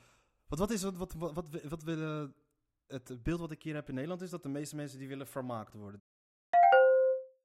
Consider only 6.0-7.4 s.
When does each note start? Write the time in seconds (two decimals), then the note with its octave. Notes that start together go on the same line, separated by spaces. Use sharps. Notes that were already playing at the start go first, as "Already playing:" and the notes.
6.53 F5
6.63 G5
6.72 C5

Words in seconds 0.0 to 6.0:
wat, wat is, wat, wat, wat, wat, willen, het beeld wat ik hier heb in Nederland is dat de meeste mensen die willen vermaakt worden.